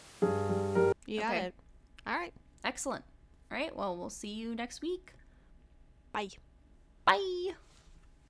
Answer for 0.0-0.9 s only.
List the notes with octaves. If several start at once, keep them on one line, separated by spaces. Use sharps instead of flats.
G2 G#4
G3
G3 A#4